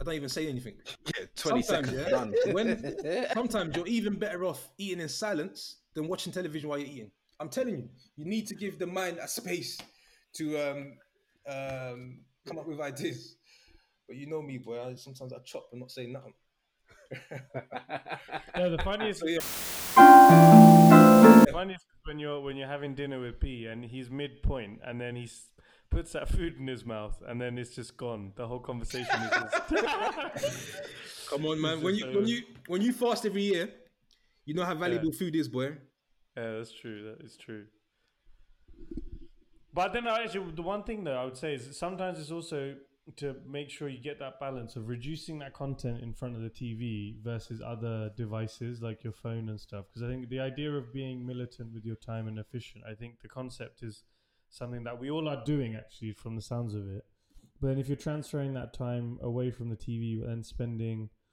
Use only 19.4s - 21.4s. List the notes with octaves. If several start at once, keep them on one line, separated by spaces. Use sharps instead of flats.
C#4 D4 F4 G5 C6
E3 D5
A3
D4 F4 B4 C5 E5
A#3 C#4 A4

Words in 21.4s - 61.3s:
the funniest is when you're when you're having dinner with P and he's midpoint and then he puts that food in his mouth and then it's just gone. The whole conversation is just, Come on, man. When you when you when you fast every year, you know how valuable food is, boy. yeah, that's true. That is true. But then, actually, the one thing though I would say is sometimes it's also to make sure you get that balance of reducing that content in front of the TV versus other devices like your phone and stuff. Because I think the idea of being militant with your time and efficient, I think the concept is something that we all are doing actually from the sounds of it. But then if you're transferring that time away from the TV and spending